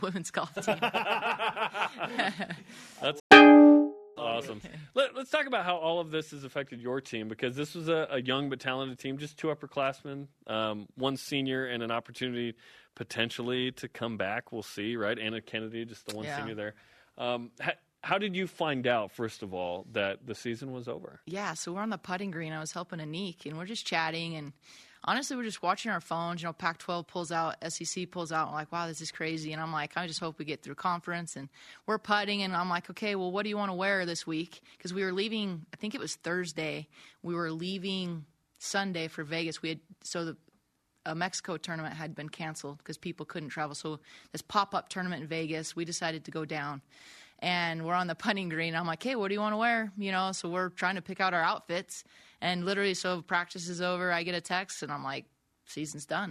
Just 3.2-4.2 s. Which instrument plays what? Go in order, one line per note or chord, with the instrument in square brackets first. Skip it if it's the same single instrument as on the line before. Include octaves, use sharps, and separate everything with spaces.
[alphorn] D4 [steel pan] G#4 G5 G#5